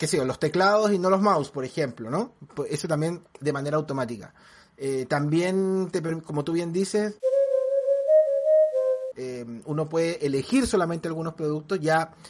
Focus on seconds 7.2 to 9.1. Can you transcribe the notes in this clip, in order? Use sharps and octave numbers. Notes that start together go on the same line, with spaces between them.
C5
C#5
C5
C#5
C5
C#5
D#5
C#5
D#5
C5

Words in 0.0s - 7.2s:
qué sé yo, los teclados y no los mouse, por ejemplo, ¿no? Pues eso también de manera automática. Eh, también, te, como tú bien dices,